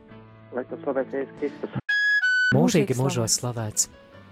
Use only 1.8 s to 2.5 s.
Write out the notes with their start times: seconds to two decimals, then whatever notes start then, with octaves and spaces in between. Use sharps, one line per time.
1.89 G#6
2.22 F#6